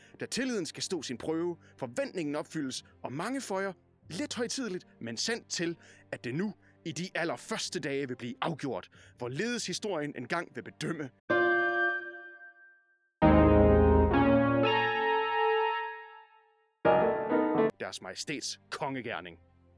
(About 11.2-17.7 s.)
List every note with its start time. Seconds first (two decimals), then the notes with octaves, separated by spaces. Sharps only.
11.30 F4 D5 G6
13.22 A1 D#2 G#3 C4 D#4
14.11 A#2 C#4
14.63 A4 G#5 A#5
16.85 C#2 F#3 D4 A#4 D#5 G#5
17.02 A3
17.30 B3 D#4 A4 A#4
17.55 D3 A3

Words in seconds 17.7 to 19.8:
deres majestæts kongegærning.